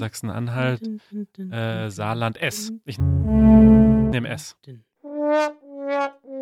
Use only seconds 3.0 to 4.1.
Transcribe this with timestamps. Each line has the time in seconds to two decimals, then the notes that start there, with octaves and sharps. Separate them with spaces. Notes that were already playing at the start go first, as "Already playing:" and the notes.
Already playing: F2 C#3
3.28 C#2 C3 A3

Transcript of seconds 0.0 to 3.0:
Sachsen-Anhalt, äh, Saarland, S. Ich